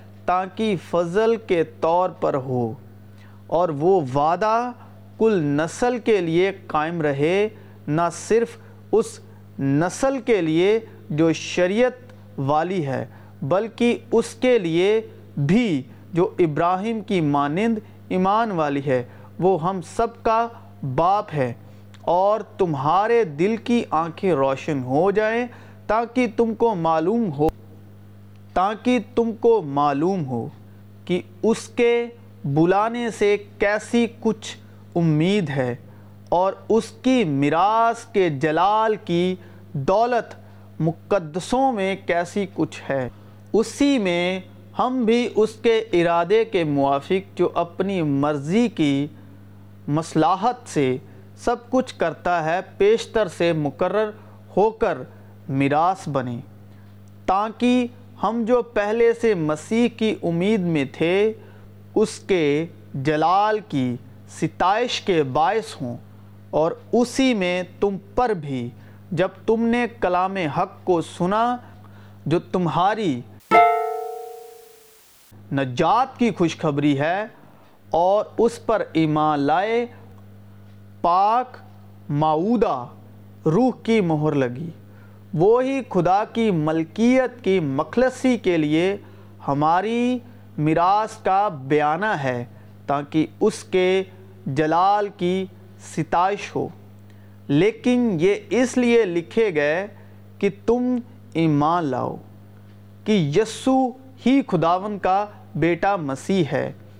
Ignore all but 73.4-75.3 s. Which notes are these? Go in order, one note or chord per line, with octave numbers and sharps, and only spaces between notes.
A4 A#4 F5 F#5